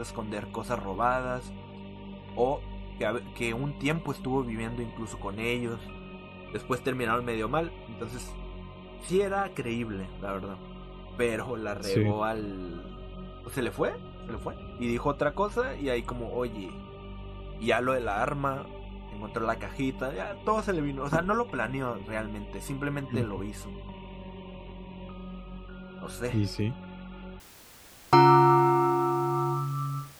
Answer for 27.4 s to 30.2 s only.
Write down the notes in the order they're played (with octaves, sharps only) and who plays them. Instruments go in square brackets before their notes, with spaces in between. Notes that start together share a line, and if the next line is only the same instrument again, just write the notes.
[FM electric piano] C#3 D6 E6 [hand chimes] F4 F#5 A#5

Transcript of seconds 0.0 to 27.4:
de esconder cosas robadas, o que, un tiempo estuvo viviendo incluso con ellos, después terminaron medio mal, entonces sí era creíble, la verdad, pero la Sí. regó al... pues, se le fue, se le fue, y dijo otra cosa, y ahí como, oye, y ya lo de la arma, encontró la cajita, ya todo se le vino. O sea, no lo planeó realmente, simplemente Ujú. lo hizo. No sé. Y sí.